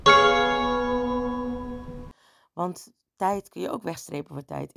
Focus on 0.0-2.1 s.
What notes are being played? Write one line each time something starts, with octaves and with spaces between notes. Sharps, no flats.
B3 G#4 C#5 F5 C#6 F6 C#7